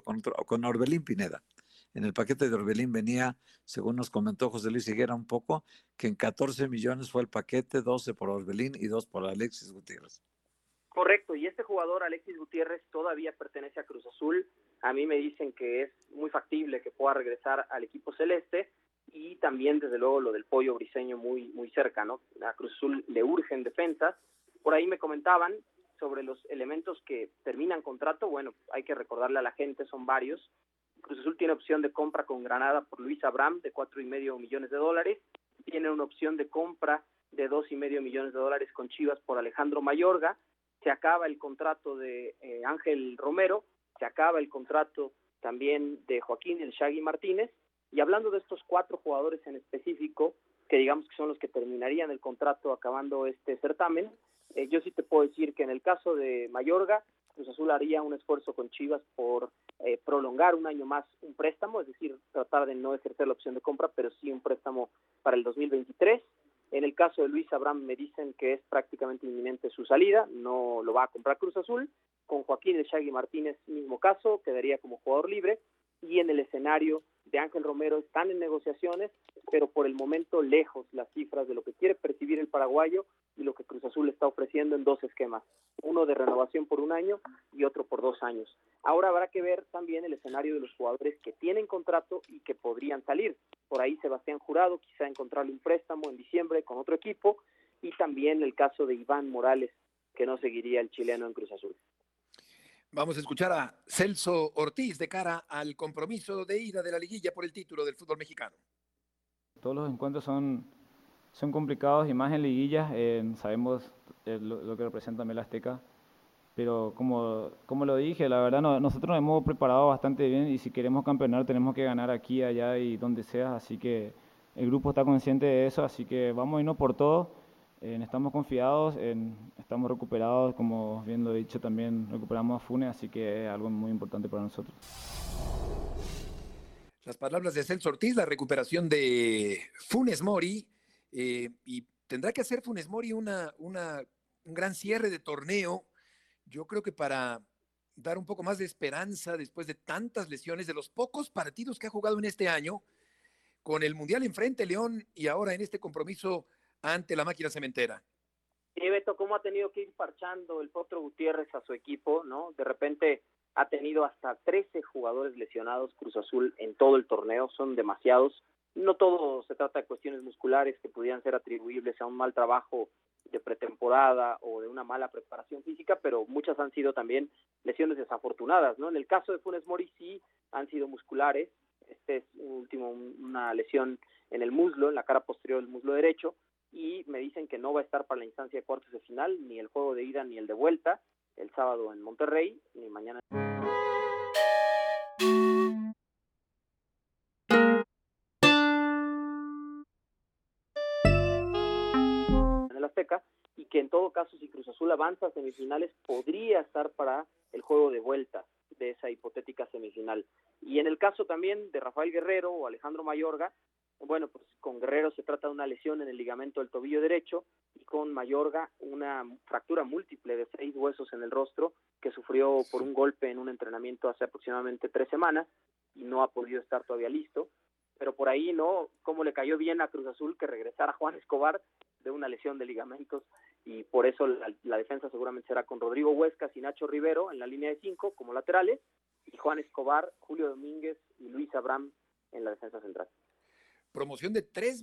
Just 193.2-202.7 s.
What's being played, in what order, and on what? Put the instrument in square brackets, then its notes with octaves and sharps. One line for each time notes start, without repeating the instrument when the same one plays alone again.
[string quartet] G#2 C#3
G#4 B4 C5
[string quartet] D5 G#5 [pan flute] D#5
[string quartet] A3 [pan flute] F#4
[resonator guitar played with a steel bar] G#3 A#4 [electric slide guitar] A#3
[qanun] D4 A5
[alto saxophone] D5
[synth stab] G1 E5 E7 [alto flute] F4
[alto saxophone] G#4
[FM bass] C4
[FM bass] E1 [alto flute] C4